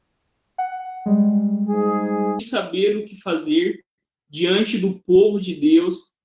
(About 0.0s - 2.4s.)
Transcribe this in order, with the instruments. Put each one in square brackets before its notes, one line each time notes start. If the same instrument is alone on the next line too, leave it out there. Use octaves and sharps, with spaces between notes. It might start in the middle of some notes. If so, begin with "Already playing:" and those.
[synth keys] F#5
G3 G#3
[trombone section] G#2 G#4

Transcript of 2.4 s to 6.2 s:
saber o que fazer diante do povo de Deus,